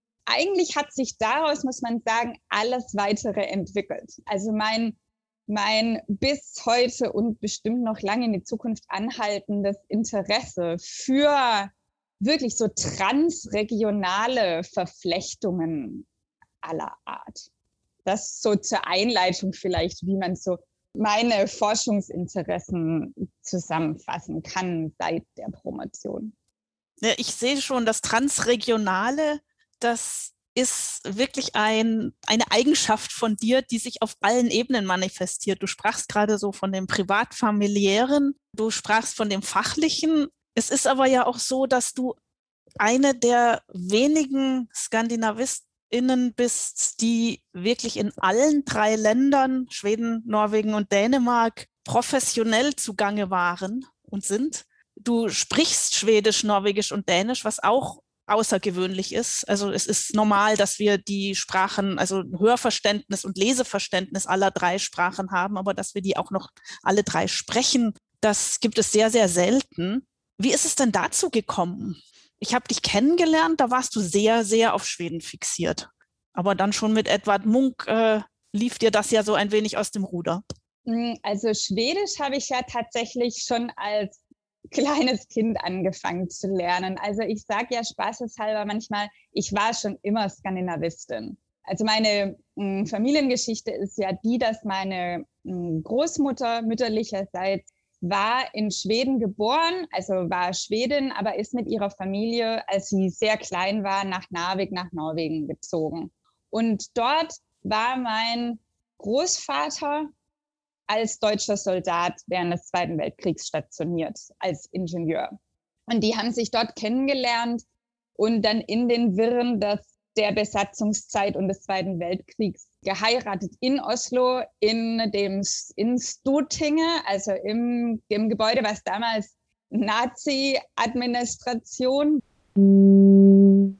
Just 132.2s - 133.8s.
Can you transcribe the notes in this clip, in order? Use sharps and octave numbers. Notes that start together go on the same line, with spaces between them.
G3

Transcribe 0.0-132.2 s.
eigentlich hat sich daraus, muss man sagen, alles weitere entwickelt. Also mein, mein bis heute und bestimmt noch lange in die Zukunft anhaltendes Interesse für wirklich so transregionale Verflechtungen aller Art. Das so zur Einleitung vielleicht, wie man so meine Forschungsinteressen zusammenfassen kann seit der Promotion. Ich sehe schon, das Transregionale das ist wirklich ein, eine Eigenschaft von dir, die sich auf allen Ebenen manifestiert. Du sprachst gerade so von dem privatfamiliären, du sprachst von dem fachlichen. Es ist aber ja auch so, dass du eine der wenigen Skandinavistinnen bist, die wirklich in allen drei Ländern, Schweden, Norwegen und Dänemark, professionell zugange waren und sind. Du sprichst Schwedisch, Norwegisch und Dänisch, was auch außergewöhnlich ist. Also es ist normal, dass wir die Sprachen, also Hörverständnis und Leseverständnis aller drei Sprachen haben, aber dass wir die auch noch alle drei sprechen, das gibt es sehr, sehr selten. Wie ist es denn dazu gekommen? Ich habe dich kennengelernt, da warst du sehr, sehr auf Schweden fixiert. Aber dann schon mit Edward Munk äh, lief dir das ja so ein wenig aus dem Ruder. Hm, also Schwedisch habe ich ja tatsächlich schon als kleines Kind angefangen zu lernen. Also ich sage ja spaßeshalber manchmal, ich war schon immer Skandinavistin. Also meine hm, Familiengeschichte ist ja die, dass meine hm, Großmutter mütterlicherseits war in Schweden geboren, also war Schwedin, aber ist mit ihrer Familie, als sie sehr klein war, nach Narvik, nach Norwegen gezogen. Und dort war mein Großvater als deutscher Soldat während des Zweiten Weltkriegs stationiert, als Ingenieur. Und die haben sich dort kennengelernt und dann in den Wirren des, der Besatzungszeit und des Zweiten Weltkriegs geheiratet in Oslo, in dem, in Stutinge, also im, im Gebäude, was damals Nazi-Administration